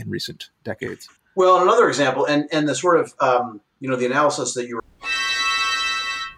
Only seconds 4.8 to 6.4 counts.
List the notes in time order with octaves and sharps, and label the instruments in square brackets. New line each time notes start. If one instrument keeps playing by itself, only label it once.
[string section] C#6 E6 G6 A#6 B6